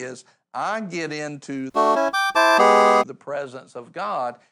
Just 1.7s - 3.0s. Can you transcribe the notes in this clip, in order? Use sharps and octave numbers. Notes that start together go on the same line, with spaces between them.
A3 D4 F#4
C#4 E4
G5 D6
E4 C5 A5 D6
G#3 B3 G4 G#4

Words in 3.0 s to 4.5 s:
the presence of God,